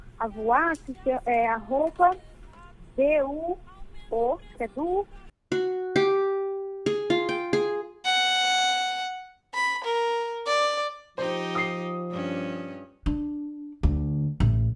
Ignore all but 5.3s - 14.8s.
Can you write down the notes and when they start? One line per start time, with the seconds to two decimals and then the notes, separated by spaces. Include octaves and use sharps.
5.52 F#4
5.96 G4
6.86 G#4
7.10 F4
7.29 G5
7.53 G#4
8.05 F#5
9.54 B5
9.85 A#4
10.47 D5
11.18 F3 D#4 G4 C5
11.55 D#6 C7
12.11 G2 C#4
13.06 D4
13.83 D2
14.40 A1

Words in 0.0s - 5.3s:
a voar, que se- é arroba D-U-O, que é do